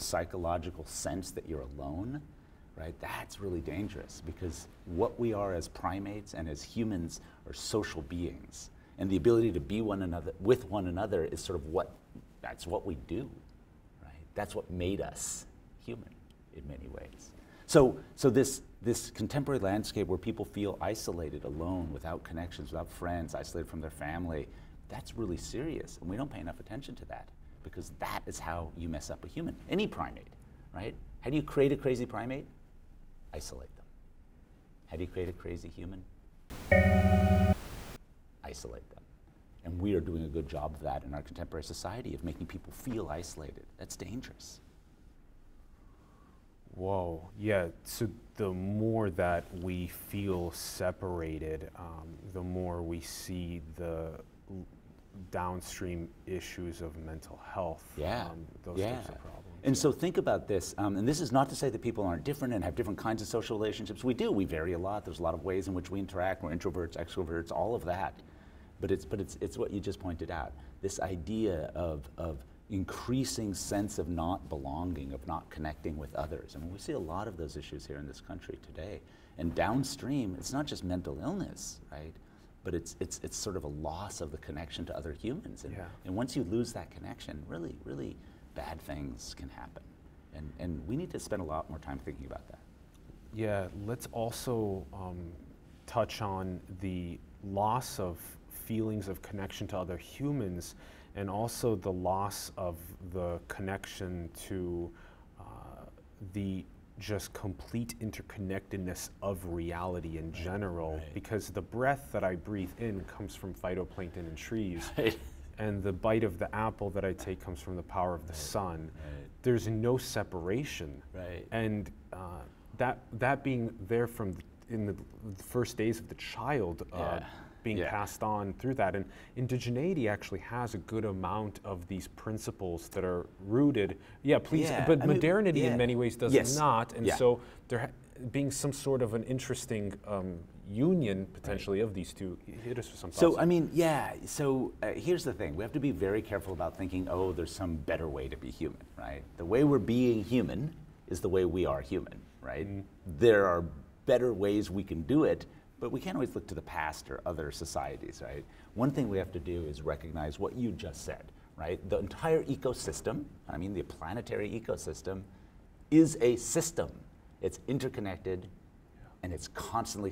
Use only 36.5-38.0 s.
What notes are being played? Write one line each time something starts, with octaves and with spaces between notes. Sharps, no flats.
E2 G2 F#3 G3 D#5 F#5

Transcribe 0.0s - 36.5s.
psychological sense that you're alone, right? That's really dangerous because what we are as primates and as humans are social beings. And the ability to be one another with one another is sort of what that's what we do? That's what made us human in many ways. So, so this, this contemporary landscape where people feel isolated, alone, without connections, without friends, isolated from their family, that's really serious. And we don't pay enough attention to that because that is how you mess up a human, any primate, right? How do you create a crazy primate? Isolate them. How do you create a crazy human?